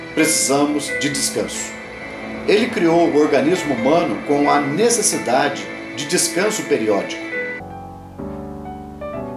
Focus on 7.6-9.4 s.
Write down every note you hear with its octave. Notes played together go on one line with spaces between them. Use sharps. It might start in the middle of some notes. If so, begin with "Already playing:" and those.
Already playing: F#1 F#2 E3 F#5 G5
G5
D2 D3 G3 C#4
F#5
D5
B2 G3 C#4 E5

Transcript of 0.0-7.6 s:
precisamos de descanso. Ele criou o organismo humano com a necessidade de descanso periódico.